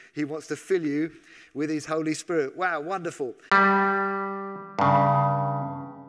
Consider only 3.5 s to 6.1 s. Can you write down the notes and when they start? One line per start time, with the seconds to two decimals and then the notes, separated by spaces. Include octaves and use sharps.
3.52 G3
4.79 G2 C#3